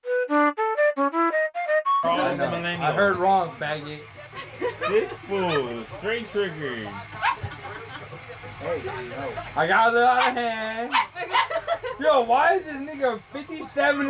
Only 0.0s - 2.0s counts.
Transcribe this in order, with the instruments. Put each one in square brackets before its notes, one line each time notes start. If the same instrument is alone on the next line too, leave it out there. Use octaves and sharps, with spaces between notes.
[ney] B4
D4
A4
D5
C#4
E4
D#5
F5
D#5
C#6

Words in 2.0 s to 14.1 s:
all I, know. millennials. I heard wrong, faggot. This fool, straight triggered. I got it out of hand. Yo, why is this nigga 57